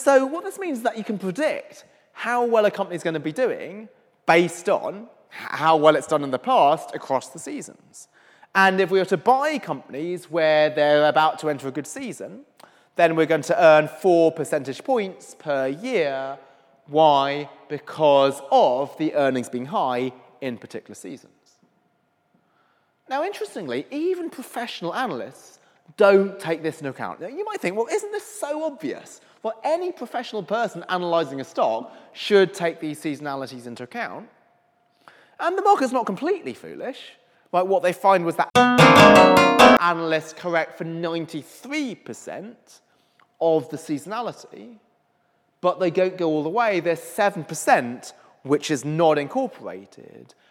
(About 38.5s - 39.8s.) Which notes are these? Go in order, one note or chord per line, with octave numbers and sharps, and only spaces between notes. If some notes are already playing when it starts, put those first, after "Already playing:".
B3
E3 F3 A#3 C4 D4 F4
G#3 A#3 D4
F#3 E5
F4
G#3 A3 B3 C4 E4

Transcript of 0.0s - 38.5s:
so what this means is that you can predict how well a company is going to be doing based on how well it's done in the past across the seasons. And if we were to buy companies where they're about to enter a good season, then we're going to earn four percentage points per year. Why? Because of the earnings being high in particular seasons. Now, interestingly, even professional analysts don't take this into account. Now, you might think, well, isn't this so obvious? Well, any professional person analysing a stock should take these seasonalities into account. And the market's not completely foolish. Right? What they find was that